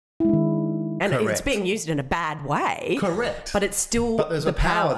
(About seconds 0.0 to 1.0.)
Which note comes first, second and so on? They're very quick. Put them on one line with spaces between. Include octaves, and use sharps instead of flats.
E4 G#3 D4 D#3